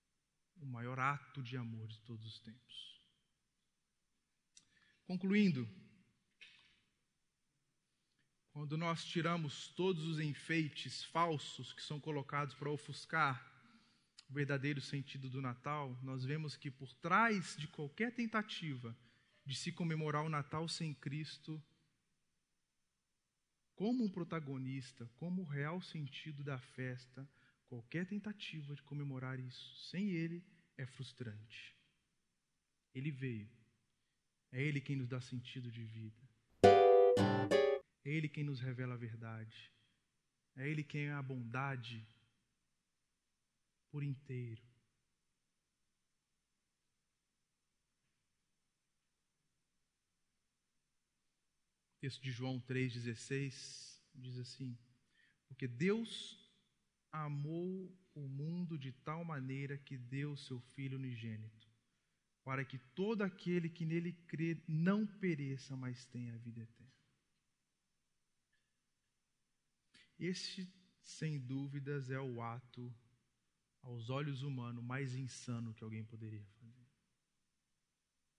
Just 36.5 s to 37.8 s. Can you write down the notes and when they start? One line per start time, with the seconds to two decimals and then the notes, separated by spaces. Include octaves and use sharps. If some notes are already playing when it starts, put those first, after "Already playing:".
36.64 G4 G#4 B4 D5 F5 F#5
37.17 A2 C3 F#3 G3 D4
37.51 G4 G#4 C#5 D5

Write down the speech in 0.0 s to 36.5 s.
o maior ato de amor de todos os tempos. Concluindo, quando nós tiramos todos os enfeites falsos que são colocados para ofuscar o verdadeiro sentido do Natal, nós vemos que por trás de qualquer tentativa de se comemorar o Natal sem Cristo, como um protagonista, como o real sentido da festa, qualquer tentativa de comemorar isso sem Ele é frustrante. Ele veio, é Ele quem nos dá sentido de vida,